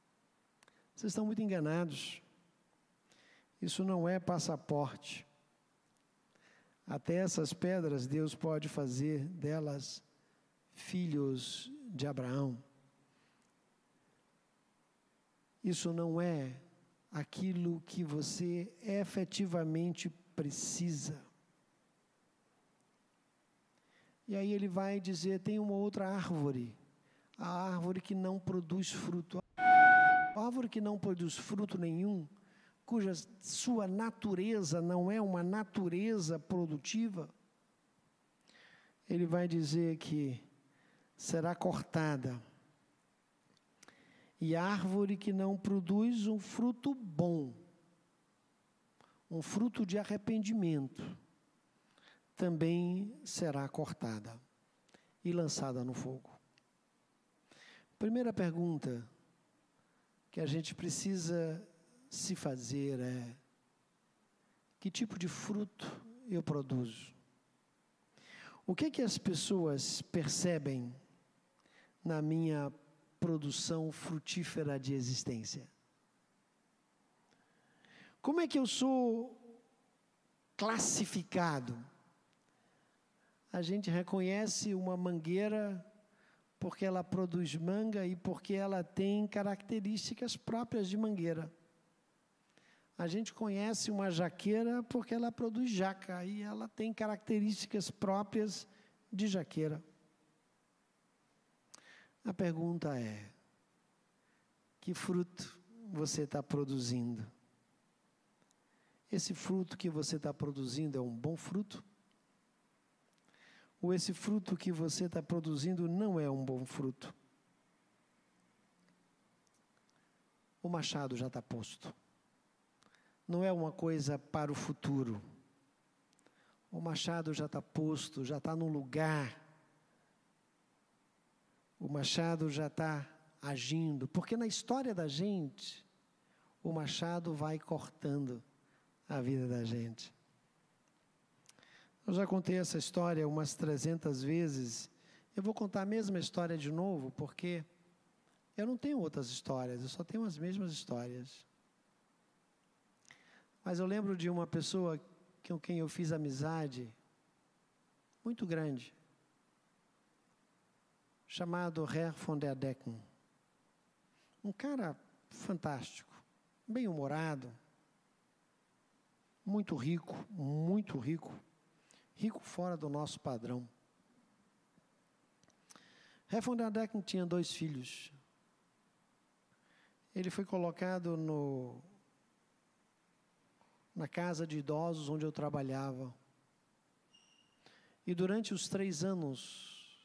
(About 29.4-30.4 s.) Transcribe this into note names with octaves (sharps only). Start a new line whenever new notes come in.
F#5